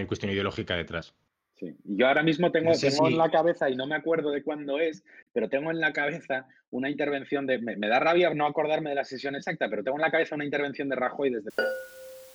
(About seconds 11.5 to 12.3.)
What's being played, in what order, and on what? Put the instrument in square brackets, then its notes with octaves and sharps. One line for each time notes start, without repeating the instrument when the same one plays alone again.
[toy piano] C5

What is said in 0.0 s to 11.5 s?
cuestión ideológica detrás. Sí. Yo ahora mismo tengo, tengo en la cabeza, y no me acuerdo de cuándo es, pero tengo en la cabeza una intervención de. Me, me, da rabia no acordarme de la sesión exacta, pero tengo en la cabeza una intervención de Rajoy desde